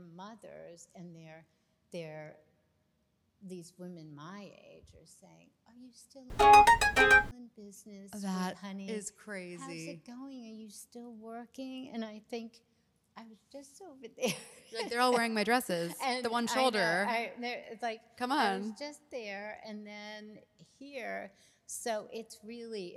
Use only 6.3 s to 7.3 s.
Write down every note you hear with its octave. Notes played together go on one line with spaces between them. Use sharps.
C#4 F4 G#4
D#6
A#5
G#5
C4 D#4 G#4 G5
G5